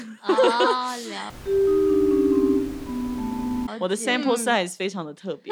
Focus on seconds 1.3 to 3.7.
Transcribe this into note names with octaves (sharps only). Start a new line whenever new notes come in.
G4
D#4
D4
C#4
C4
B3
A3
B3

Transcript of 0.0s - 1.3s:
哦，了解。